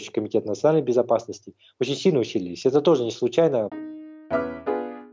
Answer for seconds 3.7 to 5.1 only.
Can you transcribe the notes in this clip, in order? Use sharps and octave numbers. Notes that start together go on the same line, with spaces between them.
D#4
E2 C#4 B4 E5 D6 F6
B3 D4 F4 G#4 B4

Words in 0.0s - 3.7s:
очередь Комитет национальной безопасности, очень сильно усилились. Это тоже не случайно